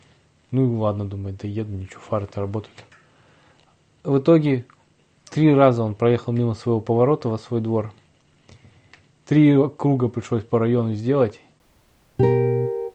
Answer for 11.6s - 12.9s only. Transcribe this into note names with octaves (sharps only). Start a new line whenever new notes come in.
B2 G4 A#4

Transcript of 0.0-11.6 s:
Ну и ладно, думает, да еду, ничего, фары-то работают. В итоге три раза он проехал мимо своего поворота во свой двор. Три круга пришлось по району сделать.